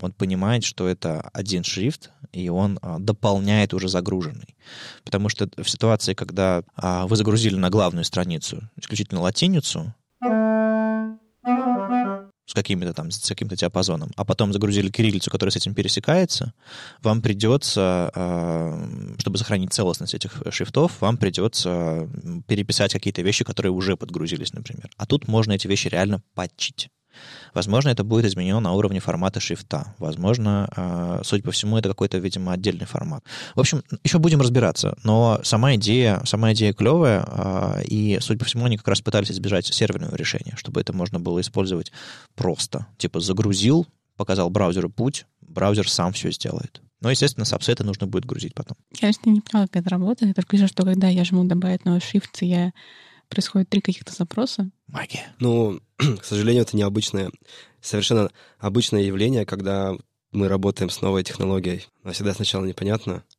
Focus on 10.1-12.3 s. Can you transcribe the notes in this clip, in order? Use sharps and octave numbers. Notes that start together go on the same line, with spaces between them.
B3
A3
B3
C4
B3
G3
B3
G3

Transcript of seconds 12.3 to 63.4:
с каким-то там, с каким-то диапазоном, а потом загрузили кириллицу, которая с этим пересекается, вам придется, а, чтобы сохранить целостность этих шрифтов, вам придется переписать какие-то вещи, которые уже подгрузились, например. А тут можно эти вещи реально патчить. Возможно, это будет изменено на уровне формата шрифта. Возможно, э, судя по всему, это какой-то, видимо, отдельный формат. В общем, еще будем разбираться. Но сама идея, сама идея клевая, э, и, судя по всему, они как раз пытались избежать серверного решения, чтобы это можно было использовать просто. Типа загрузил, показал браузеру путь, браузер сам все сделает. Но, естественно, сабсеты нужно будет грузить потом. Я, конечно, не поняла, как это работает. Я только вижу, что когда я жму добавить новый шрифт, я происходит три каких-то запроса. Магия. Ну, к сожалению, это необычное, совершенно обычное явление, когда мы работаем с новой технологией. Но всегда сначала непонятно.